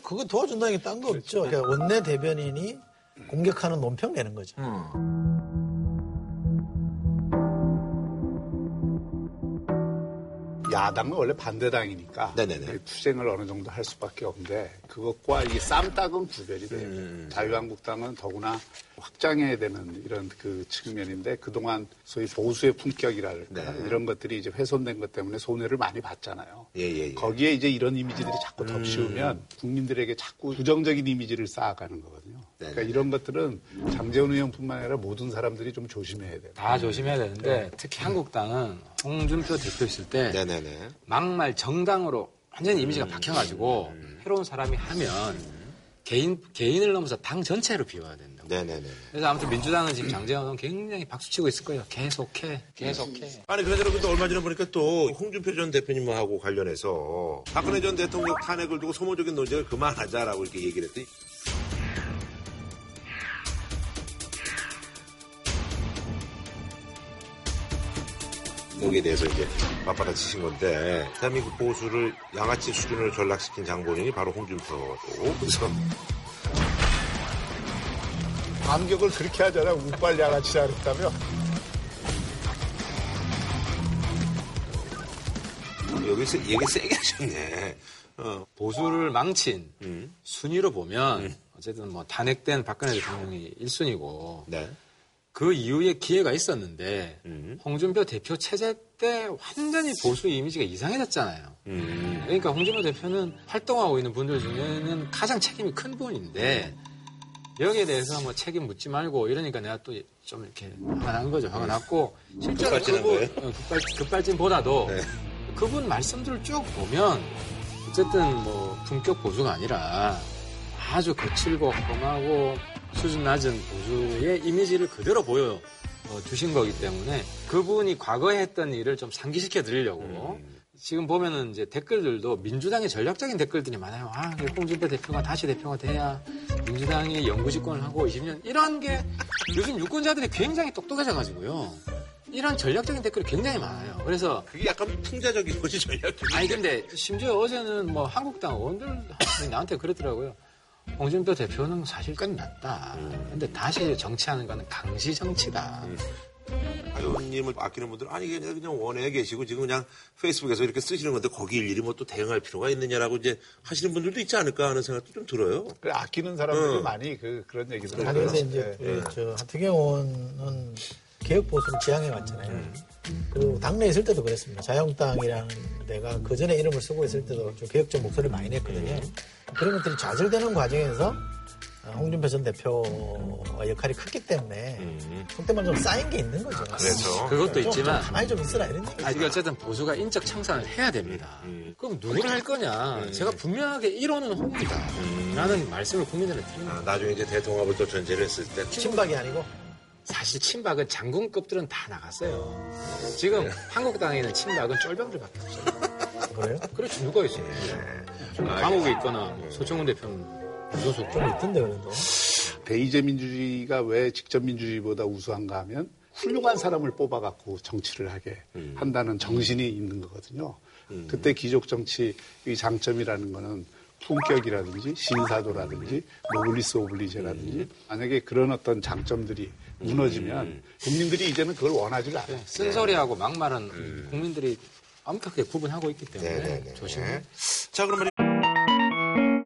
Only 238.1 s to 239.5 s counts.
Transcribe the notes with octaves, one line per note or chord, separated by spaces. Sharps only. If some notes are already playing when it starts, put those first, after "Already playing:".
E3 G3 A#3
E3 A#5
A#5
A#3 C#4 B5
A#5
E3 C#6
A#3 C#4